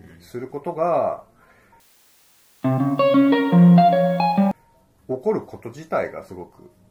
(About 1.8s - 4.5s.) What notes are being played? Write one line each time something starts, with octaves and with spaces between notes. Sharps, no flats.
C3
C#3
C#5
C#4
A#4
F3
F5
C#5
G#5
G3